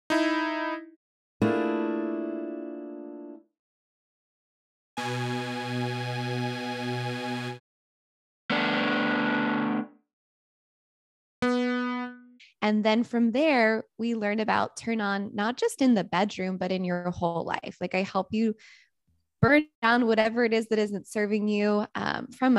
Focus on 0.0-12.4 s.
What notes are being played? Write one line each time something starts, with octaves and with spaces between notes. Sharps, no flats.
D#4 E4
A3 A#3 D4 E4 F4 G#4
B2 G#5
A3 B3 D4
B3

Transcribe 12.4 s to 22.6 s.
And then from there, we learn about turn on, not just in the bedroom, but in your whole life. Like I help you burn down whatever it is that isn't serving you um, from